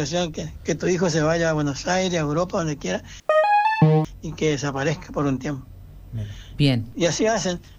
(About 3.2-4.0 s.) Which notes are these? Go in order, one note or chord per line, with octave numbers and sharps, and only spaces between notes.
D#5
G#5
A5
D#3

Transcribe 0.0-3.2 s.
que sea, que, que, tu hijo se vaya a Buenos Aires, a Europa, donde quiera,